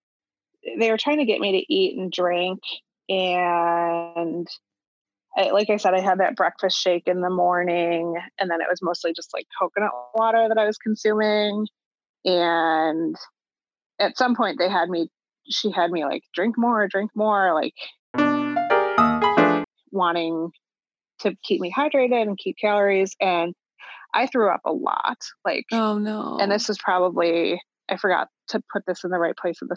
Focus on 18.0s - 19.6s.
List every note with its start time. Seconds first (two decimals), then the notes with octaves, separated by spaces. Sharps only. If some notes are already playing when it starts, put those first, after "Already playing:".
18.14 B2 D4
18.56 F5
18.70 G4 G#4 A#4 D5 G5
18.97 D#2 D#6 E6
19.22 G#4 B5
19.37 F3 A3 D4 G#4 B4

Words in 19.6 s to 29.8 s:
wanting to keep me hydrated and keep calories. And I threw up a lot. Like, oh no. And this was probably, I forgot to put this in the right place of the